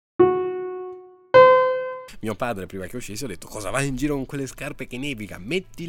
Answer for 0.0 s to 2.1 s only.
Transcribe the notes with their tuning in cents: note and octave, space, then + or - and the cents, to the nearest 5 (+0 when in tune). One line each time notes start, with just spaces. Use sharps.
F#4 -15
C5 -35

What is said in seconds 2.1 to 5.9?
mio padre, prima che uscissi, ho detto: Cosa vai in giro con quelle scarpe che nevica? Metti